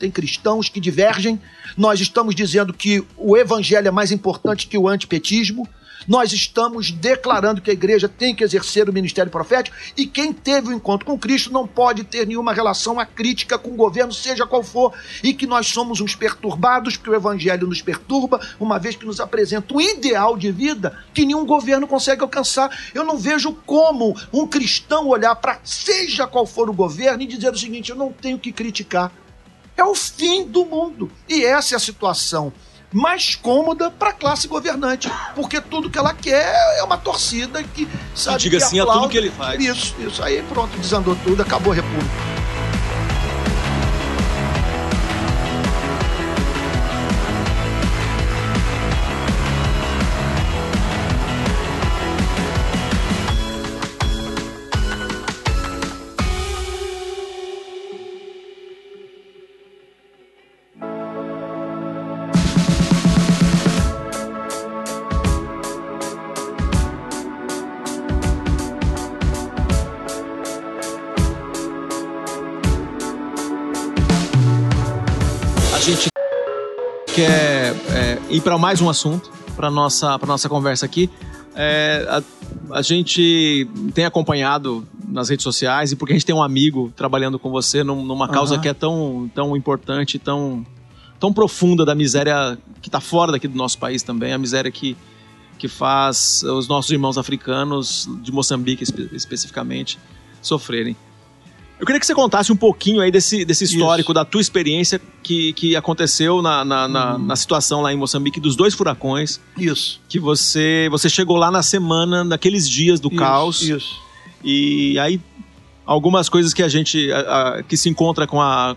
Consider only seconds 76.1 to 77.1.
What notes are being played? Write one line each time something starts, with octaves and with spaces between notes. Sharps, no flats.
C#5
B4
G#4
B4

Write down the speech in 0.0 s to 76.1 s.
tem cristãos que divergem, nós estamos dizendo que o evangelho é mais importante que o antipetismo, nós estamos declarando que a igreja tem que exercer o ministério profético e quem teve o encontro com Cristo não pode ter nenhuma relação acrítica com o governo, seja qual for, e que nós somos uns perturbados, porque o evangelho nos perturba, uma vez que nos apresenta um ideal de vida que nenhum governo consegue alcançar. Eu não vejo como um cristão olhar para seja qual for o governo e dizer o seguinte: eu não tenho que criticar. É o fim do mundo. E essa é a situação mais cômoda para a classe governante, porque tudo que ela quer é uma torcida que sabe diga que sim a tudo aplaude. que ele faz. Isso, isso aí, pronto, desandou tudo, acabou a república. Gente